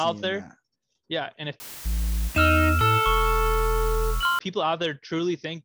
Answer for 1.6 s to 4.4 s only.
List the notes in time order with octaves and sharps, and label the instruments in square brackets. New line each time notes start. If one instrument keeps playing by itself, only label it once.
[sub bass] A1
[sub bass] E2 [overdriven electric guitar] D#4 [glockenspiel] E6 F6 E7
[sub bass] A2 [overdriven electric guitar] A4 [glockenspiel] E6
[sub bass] E1 [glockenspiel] C#6
[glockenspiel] C6 F6 F#7